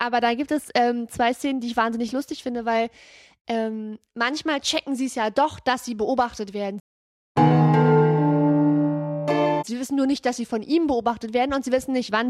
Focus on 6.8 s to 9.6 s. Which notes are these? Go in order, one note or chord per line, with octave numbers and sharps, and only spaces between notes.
D#3 G#3 B3 F#5
F3 A4
D4
D4 F4 A4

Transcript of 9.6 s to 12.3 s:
Sie wissen nur nicht, dass sie von ihm beobachtet werden und sie wissen nicht, wann